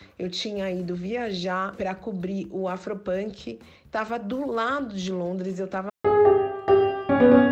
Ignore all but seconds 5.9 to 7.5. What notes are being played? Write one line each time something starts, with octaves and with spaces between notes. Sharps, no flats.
G#4
G4
G4
C#4
B3
C#4